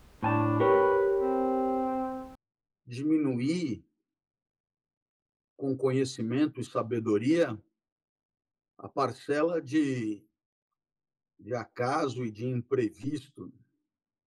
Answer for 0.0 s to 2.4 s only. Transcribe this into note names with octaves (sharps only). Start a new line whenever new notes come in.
A2 D4 G#5 A5
G4 A#4 B4 C#5
C4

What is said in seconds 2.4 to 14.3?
diminuir com conhecimento e sabedoria a parcela de, de acaso e de imprevisto.